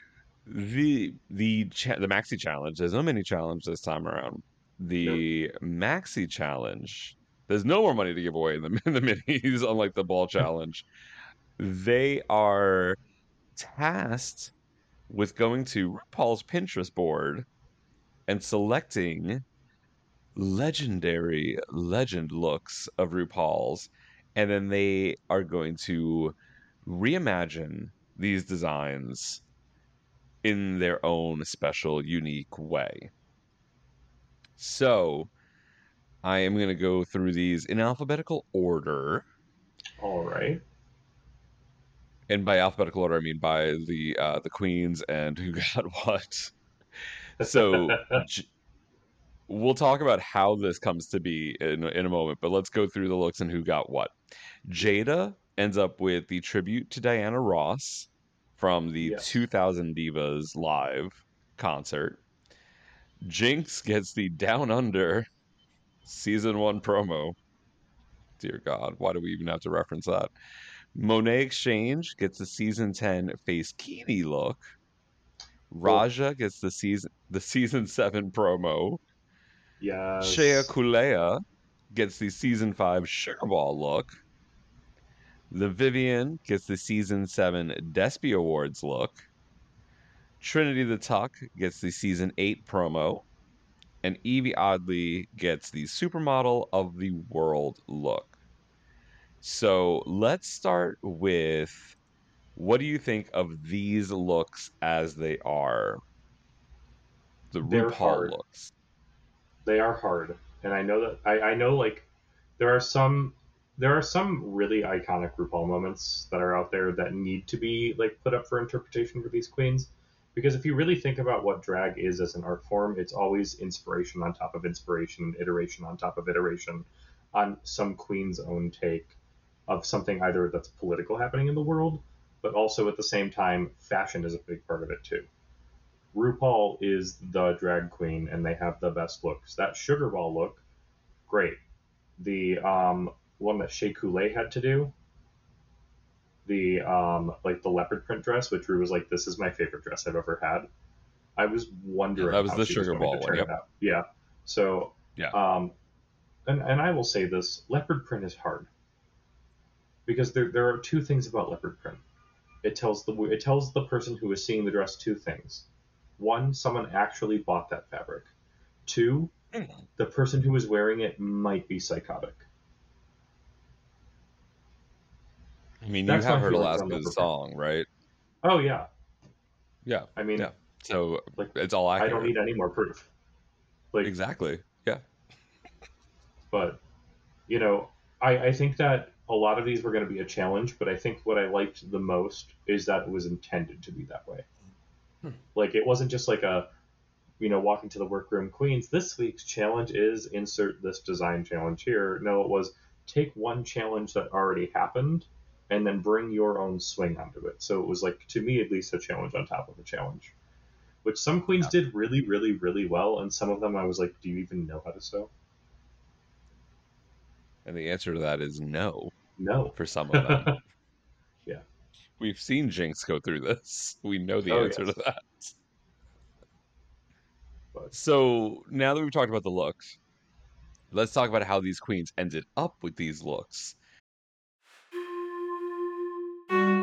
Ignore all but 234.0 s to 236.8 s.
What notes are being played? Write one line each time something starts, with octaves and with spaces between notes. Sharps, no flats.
F4
G3 F#4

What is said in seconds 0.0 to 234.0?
the the cha- the maxi challenge. There's no mini challenge this time around. The maxi challenge. There's no more money to give away in the in the minis, unlike the ball challenge. They are tasked with going to RuPaul's Pinterest board and selecting legendary legend looks of RuPaul's, and then they are going to reimagine these designs in their own special, unique way. So, I am going to go through these in alphabetical order. All right. And by alphabetical order, I mean by the uh, the queens and who got what. So, J- we'll talk about how this comes to be in, in a moment, but let's go through the looks and who got what. Jaida ends up with the tribute to Diana Ross from the Yes. 2000 Divas live concert. Jinkx gets the Down Under season one promo. Dear God, why do we even have to reference that? Monét X Change gets the season 10 face Kini look. Raja gets the season the season seven promo. Yes. Shea Couleé gets the season five Sugar Ball look. The Vivienne gets the season seven Despy Awards look. Trinity the Tuck gets the season eight promo. And Evie Oddly gets the supermodel of the world look. So let's start with what do you think of these looks as they are? The They're RuPaul hard. looks. they are hard and i know that I, I know like there are some there are some really iconic RuPaul moments that are out there that need to be like put up for interpretation for these queens because if you really think about what drag is as an art form it's always inspiration on top of inspiration iteration on top of iteration on some queen's own take of something either that's political happening in the world but also at the same time fashion is a big part of it too RuPaul is the drag queen and they have the best looks. That sugar ball look, great. The um, one that Shea Coulee had to do, the um, like the leopard print dress, which Ru was like, "This is my favorite dress I've ever had." I was wondering. Yeah, that was how the she sugar going ball to one, yep. Yeah. So. Yeah. Um, and and I will say this: leopard print is hard because there there are two things about leopard print. It tells the it tells the person who is seeing the dress two things. One, someone actually bought that fabric. Two, the person who is wearing it might be psychotic. I mean, That's you have heard Alaska's song, right? Oh yeah, Yeah. I mean, Yeah. So like, it's all I don't need any more proof. Like, exactly. Yeah. but you know, I, I think that a lot of these were going to be a challenge, but I think what I liked the most is that it was intended to be that way. Hmm. Like it wasn't just like a, you know, walking to the workroom queens. This week's challenge is insert this design challenge here. No, it was take one challenge that already happened and then bring your own swing onto it. So it was like to me at least a challenge on top of a challenge. which some queens did really, really, really well, and some of them I was like, do you even know how to sew? And the answer to that is no No. for some of them. Yeah. We've seen Jinkx go through this. We know the Oh, answer yes. to that. But- So now that we've talked about the looks, let's talk about how these queens ended up with these looks.